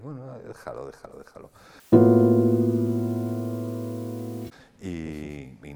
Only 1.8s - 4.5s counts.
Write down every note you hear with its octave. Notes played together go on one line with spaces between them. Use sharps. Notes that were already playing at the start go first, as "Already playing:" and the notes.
A2 A#3 B3 F4 F#4